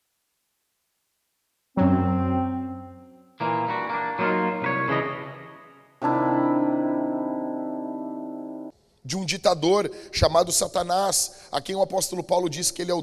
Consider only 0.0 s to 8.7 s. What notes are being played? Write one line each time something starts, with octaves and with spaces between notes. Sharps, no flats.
F#2 F#3 C4
A#2 E3 A#3
G3 D4 F#4
A#3 D4
F#3 G3 A#3 B3 D#4 F4
C2 B4 C#5
C#3 E3 D4 D#5
C3 D#3 D4 E4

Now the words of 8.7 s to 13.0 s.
de um ditador chamado Satanás, a quem o apóstolo Paulo diz que ele é o